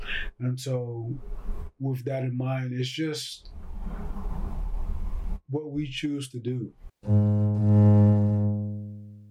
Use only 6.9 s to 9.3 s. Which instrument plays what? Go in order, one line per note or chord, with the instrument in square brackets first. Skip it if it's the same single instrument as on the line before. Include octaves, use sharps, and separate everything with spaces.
[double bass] G#2
G#2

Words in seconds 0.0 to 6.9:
And so, with that in mind, it's just what we choose to do